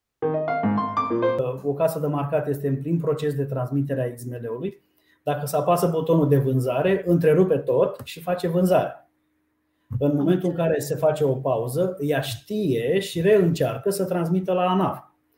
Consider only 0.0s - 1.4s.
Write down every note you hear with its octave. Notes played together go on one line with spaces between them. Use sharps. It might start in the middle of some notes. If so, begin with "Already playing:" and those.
D#3
D#5
F5
G#2
C6
D6
A#2
C5